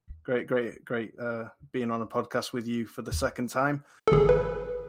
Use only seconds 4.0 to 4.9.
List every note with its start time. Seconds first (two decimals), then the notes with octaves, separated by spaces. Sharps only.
4.08 A4
4.12 G#1 G#4
4.29 B4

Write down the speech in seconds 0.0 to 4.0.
great, great, great uh, being on a podcast with you for the second time,